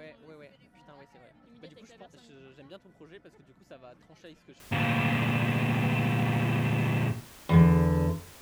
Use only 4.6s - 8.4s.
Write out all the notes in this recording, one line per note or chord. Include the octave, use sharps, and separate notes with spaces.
D2 A#2
E2 D3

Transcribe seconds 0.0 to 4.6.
Ouais, euh, ouais, ouais. Putain, ouais, c'est vrai. Bah, du coup, j'aime bien ton projet parce que du coup, ça va trancher avec ce que je